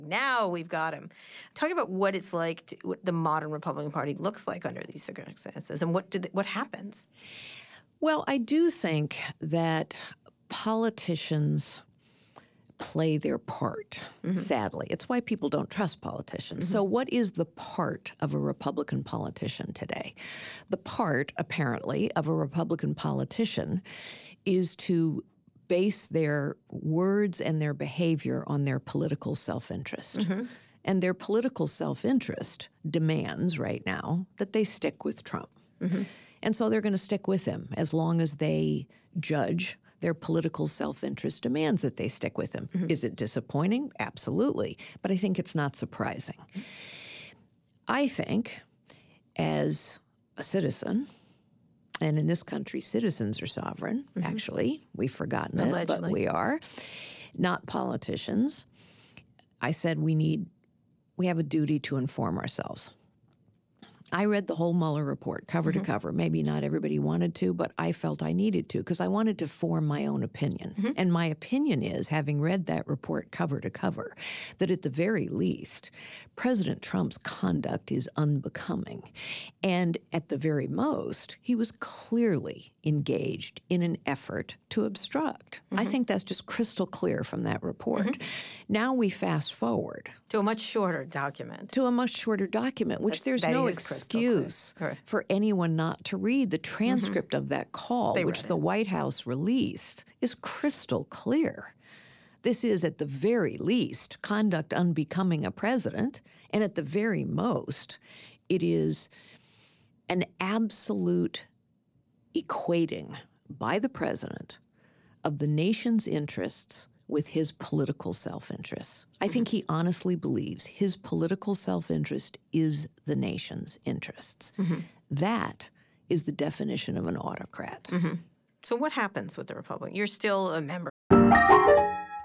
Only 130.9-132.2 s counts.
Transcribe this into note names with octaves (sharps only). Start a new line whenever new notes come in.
A#1 G3 A#3 E6
F5 G5 D6 D#6 A#6
F#4 G#4 G5 A#5 C6 C#6
G#4 A#4 D5
G#5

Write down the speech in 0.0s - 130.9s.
now we've got him talk about what it's like to, what the modern republican party looks like under these circumstances and what did what happens Well, I do think that politicians play their part, mm-hmm. sadly. It's why people don't trust politicians. So, mm-hmm. what is the part of a Republican politician today? The part, apparently, of a Republican politician is to base their words and their behavior on their political self interest. Mm-hmm. And their political self interest demands right now that they stick with Trump. And so they're going to stick with him as long as they judge their political self interest demands that they stick with him. Mm-hmm. Is it disappointing? Absolutely. But I think it's not surprising. I think, as a citizen, and in this country, citizens are sovereign, mm-hmm. actually. We've forgotten it, but we are, not politicians. I said we need, we have a duty to inform ourselves. I read the whole Mueller report cover to mm-hmm. cover. Maybe not everybody wanted to, but I felt I needed to because I wanted to form my own opinion. Mm-hmm. And my opinion is, having read that report cover to cover, that at the very least, President Trump's conduct is unbecoming. And at the very most, he was clearly engaged in an effort to obstruct. I mm-hmm. think that's just crystal clear from that report. Mm-hmm. Now we fast forward to a much shorter document to a much shorter document, which there's no is crystal clear. excuse for anyone not to read. The mm-hmm. transcript of that call, They which the. White House released, is crystal clear This is, at the very least, conduct unbecoming a president, and at the very most, it is an absolute equating by the president of the nation's interests with his political self interest. I think he honestly believes his political self interest is the nation's interests. Mm-hmm. That is the definition of an autocrat. Mm-hmm. So what happens with the Republican? You're still a member